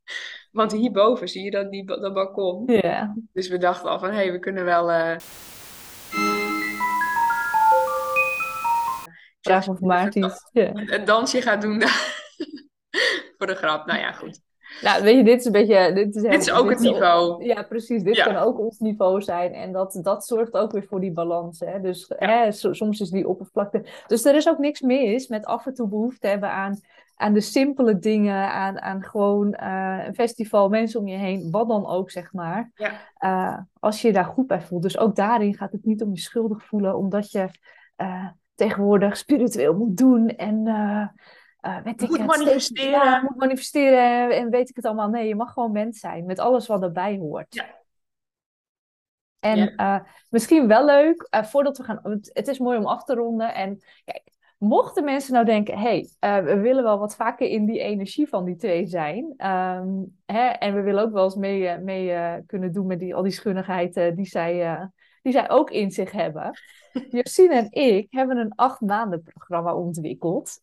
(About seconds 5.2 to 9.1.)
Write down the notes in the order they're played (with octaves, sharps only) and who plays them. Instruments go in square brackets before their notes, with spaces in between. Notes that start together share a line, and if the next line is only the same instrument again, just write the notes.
[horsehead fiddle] G#3 D#4 [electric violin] E6 C7
[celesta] B6
B5
G#6
A#5
F6
A5
C5
D6
D#7
E6
A#5
C6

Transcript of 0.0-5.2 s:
want hierboven zie je dat, die, dat balkon. Ja, Dus we dachten al van, hé, hey, we kunnen wel...